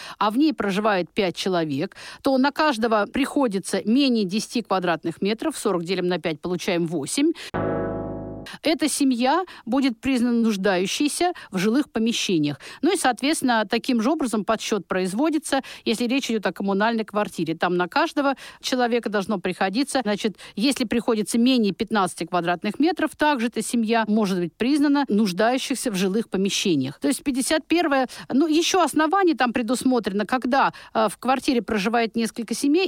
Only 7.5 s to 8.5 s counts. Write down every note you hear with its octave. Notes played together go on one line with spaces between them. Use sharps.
G#1 E3 F#3